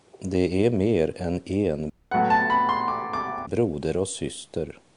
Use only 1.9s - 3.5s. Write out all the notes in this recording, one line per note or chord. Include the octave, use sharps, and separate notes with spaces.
A2 F#3 B3 F#5
A5
B5
C6
D6
D6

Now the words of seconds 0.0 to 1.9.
det är mer än en